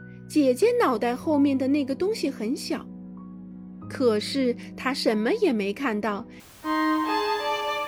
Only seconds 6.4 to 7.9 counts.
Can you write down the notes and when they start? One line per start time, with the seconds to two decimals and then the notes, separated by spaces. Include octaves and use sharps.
6.64 D#4 C6
7.05 G#4 A5
7.41 D5